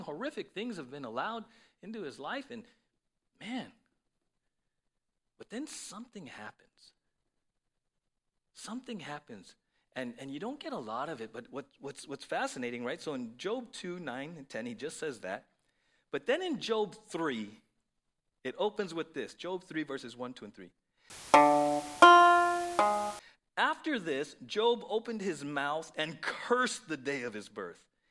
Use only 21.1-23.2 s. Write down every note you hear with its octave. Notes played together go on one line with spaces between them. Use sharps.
D3
F4
G#3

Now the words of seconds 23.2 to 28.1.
After this, Job opened his mouth and cursed the day of his birth.